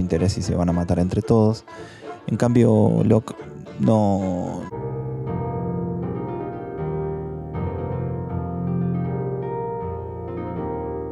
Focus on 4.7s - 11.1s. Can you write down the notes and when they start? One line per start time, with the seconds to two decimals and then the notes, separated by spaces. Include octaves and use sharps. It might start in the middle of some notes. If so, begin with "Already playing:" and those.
Already playing: G1 C2 A#2 G3 A#3 C4 D#4
5.26 G1 F2 F3 A#3 D#4
6.02 A#1 A#2 G3 C4
6.15 A#3 D#4
6.27 C4 F4
6.40 D#4 G4
6.52 D#4 G4
6.78 D#2 D#3 G3
7.53 G1 F2 C3 A#3 D#4
7.66 C4 F4
7.78 A#3 D#4
7.92 C4 F4
8.29 F2 C3 F3
8.67 G4
8.81 F4
8.94 D#4 G4
9.04 A#1 A#2 G3
9.42 F4 A#4
9.80 F2 F3
10.28 C4 F4
10.36 A#3 D#4
10.47 C4
10.56 D#2 D#3 G3 A#3 D#4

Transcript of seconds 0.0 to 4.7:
interés y se van a matar entre todos. En cambio, Locke no,